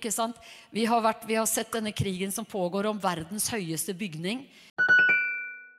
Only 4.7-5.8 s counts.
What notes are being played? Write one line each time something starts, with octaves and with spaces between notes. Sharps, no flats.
F#6
F#6
E7
D7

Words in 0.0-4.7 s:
ikke sant? Vi har, vært, vi har sett denne krigen som pågår om verdens høyeste bygning.